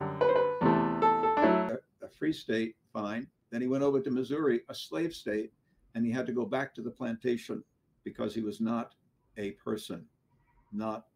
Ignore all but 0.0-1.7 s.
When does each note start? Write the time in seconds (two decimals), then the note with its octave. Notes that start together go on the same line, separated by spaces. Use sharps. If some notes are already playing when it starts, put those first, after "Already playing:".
Already playing: F#2 D3 G3
0.21 B4
0.29 C5
0.36 B4
0.61 E2 C3 E3 A3
1.02 A4
1.23 A4
1.37 D4
1.42 F#3 A3 E4